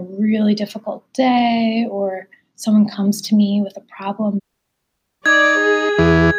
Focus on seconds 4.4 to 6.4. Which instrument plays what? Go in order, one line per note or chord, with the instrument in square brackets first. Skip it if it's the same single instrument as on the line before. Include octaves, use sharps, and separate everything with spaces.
[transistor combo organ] D#4 [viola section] D5 [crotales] G#6
[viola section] G#4
[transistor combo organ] E2 E3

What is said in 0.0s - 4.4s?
really difficult day or someone comes to me with a problem